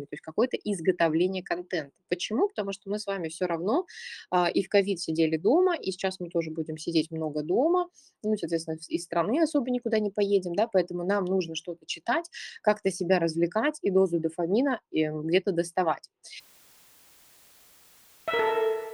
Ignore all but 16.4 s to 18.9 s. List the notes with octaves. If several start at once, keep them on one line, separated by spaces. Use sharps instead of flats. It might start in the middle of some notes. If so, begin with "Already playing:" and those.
E5
A#4
A4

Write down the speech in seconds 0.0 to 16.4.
То есть какое-то изготовление контента. Почему? Потому что мы с вами всё равно, а, и в ковид сидели дома, и сейчас мы тоже будем сидеть много дома. Ну, соответственно, из страны особо никуда не поедем, да, поэтому нам нужно что-то читать, как-то себя развлекать и дозу дофамина, эм, где-то доставать.